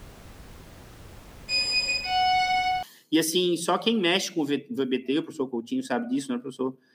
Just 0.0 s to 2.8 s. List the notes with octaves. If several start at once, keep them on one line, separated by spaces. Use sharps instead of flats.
D#7
F#5